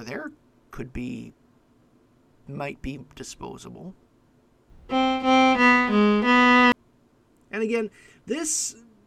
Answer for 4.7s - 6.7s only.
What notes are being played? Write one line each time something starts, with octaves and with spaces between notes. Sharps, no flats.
C4
C4
B3
G#3
B3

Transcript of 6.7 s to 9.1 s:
And again, this,